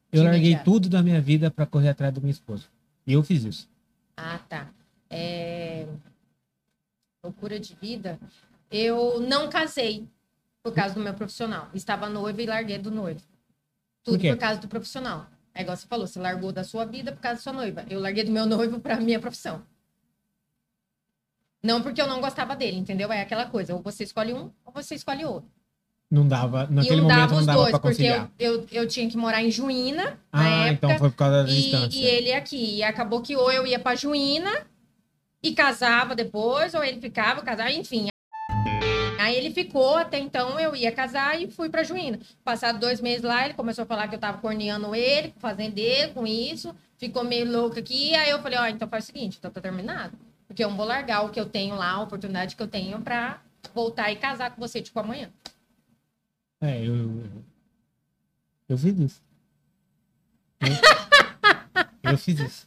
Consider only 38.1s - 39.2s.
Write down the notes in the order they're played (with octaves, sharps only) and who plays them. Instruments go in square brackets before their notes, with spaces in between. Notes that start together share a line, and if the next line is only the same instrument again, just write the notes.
[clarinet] A5
[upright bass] A1 G#2 [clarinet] A5
[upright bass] A1 [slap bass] G#2
[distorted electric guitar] G3 [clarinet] A4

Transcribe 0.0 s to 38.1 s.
Eu larguei imediato. tudo da minha vida pra correr atrás do meu esposo. E eu fiz isso. Ah, tá. É... Loucura de vida. Eu não casei por causa do meu profissional. Estava noiva e larguei do noivo. Tudo Por por causa do profissional. É igual você falou, você largou da sua vida por causa da sua noiva. Eu larguei do meu noivo para minha profissão. Não porque eu não gostava dele, entendeu? É aquela coisa, ou você escolhe um, ou você escolhe outro. Não dava, naquele eu momento dava não os dava dois, pra porque conciliar. eu, eu, eu tinha que morar em Juína, na Ah, época. então foi por causa da distância. e ele aqui. E acabou que ou eu ia pra Juína e casava depois, ou ele ficava, casava, enfim.